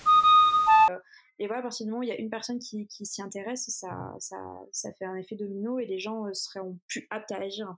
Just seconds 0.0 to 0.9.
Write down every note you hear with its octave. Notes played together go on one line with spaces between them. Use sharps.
D#6
D#6
A5